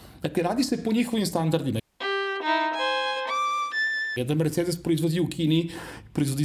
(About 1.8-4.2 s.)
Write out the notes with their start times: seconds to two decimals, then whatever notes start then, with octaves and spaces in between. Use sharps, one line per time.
2.00 G4
2.43 D#4 E4
2.74 C5 G#5
3.28 D6
3.74 A6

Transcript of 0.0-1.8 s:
Dakle, radi se po njihovim standardima.